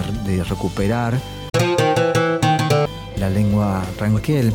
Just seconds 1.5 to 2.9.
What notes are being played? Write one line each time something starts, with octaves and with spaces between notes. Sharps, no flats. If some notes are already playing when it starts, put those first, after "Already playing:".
E3
F3
D#3
E3
E3
D#3
D#3
D3